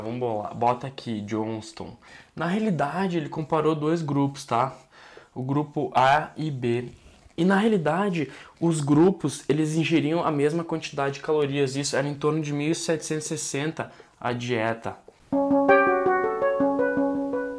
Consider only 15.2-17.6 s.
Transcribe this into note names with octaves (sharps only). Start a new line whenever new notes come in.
C#4
C#4
G4 C#5 G5
F#4
F#4
A4
C#5
C#4
B4
C#4
C#4
B4